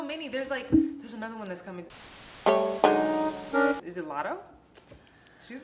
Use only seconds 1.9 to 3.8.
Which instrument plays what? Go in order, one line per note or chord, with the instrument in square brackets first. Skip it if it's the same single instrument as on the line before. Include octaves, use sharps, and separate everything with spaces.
[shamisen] G3 A3 C#5
[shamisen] D3 F#3 G#3 [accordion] D#4
[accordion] C#4 D4 A#4